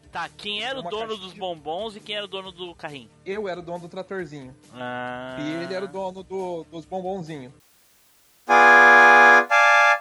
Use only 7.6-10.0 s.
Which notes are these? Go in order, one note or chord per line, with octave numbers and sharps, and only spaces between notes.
B3 F4 G#4 D5 G#5
D5 F5 G#5 A5